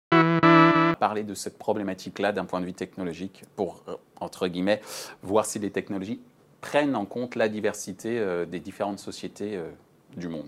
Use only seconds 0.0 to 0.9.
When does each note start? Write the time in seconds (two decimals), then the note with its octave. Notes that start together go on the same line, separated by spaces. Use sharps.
0.12 E3 E4 F#4
0.43 E3 D4 E4
0.75 E3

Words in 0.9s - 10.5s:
parler de cette problématique-là d'un point de vue technologique pour, entre guillemets, voir si les technologies prennent en compte la diversité des différentes sociétés du monde,